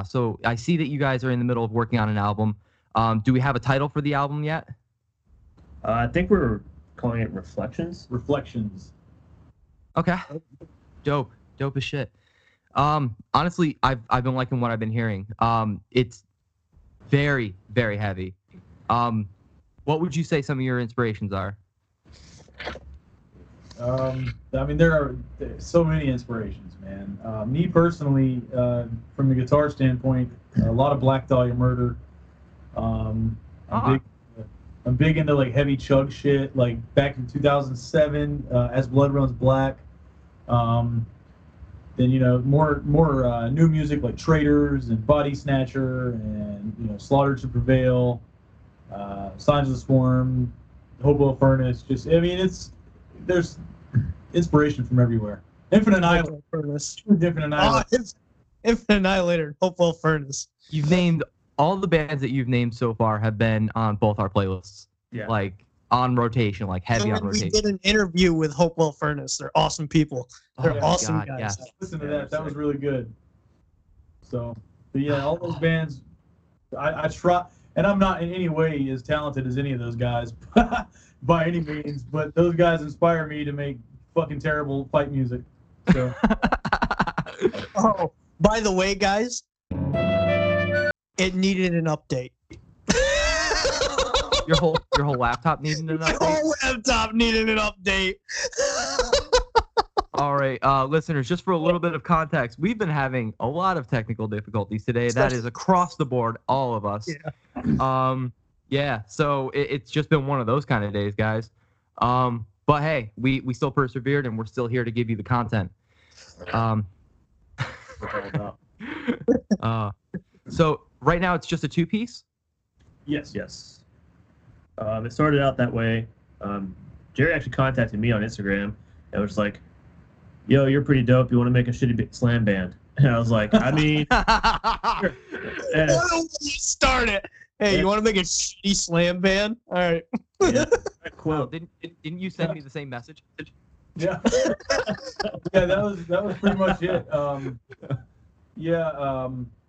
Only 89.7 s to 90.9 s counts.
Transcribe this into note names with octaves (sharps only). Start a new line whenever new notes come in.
F2 C#3
E2 G2 F3 E5
D5
F#6